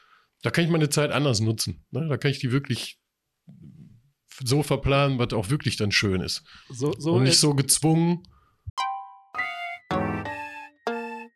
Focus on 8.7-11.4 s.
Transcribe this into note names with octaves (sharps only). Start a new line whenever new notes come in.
G5 B5 C6
F5 F#5 D#6 B6
E2 G#2 F#3 G4 A4 C#5
D4 G#5 A5 A#6
A#3 A5